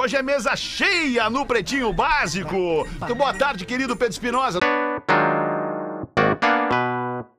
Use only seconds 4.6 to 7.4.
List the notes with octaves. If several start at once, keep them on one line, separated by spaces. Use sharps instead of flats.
B3 D4 B4 C#5
D#3 F#3 G#3 D4 D#4 F4
G#1 D#3 A#3 F#4 D5
A#3 B3 D4 F5 F#5 G#5
B2 B4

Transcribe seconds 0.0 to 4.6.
Hoje é mesa cheia no Pretinho Básico. Muito boa tarde, querido Pedro Espinosa.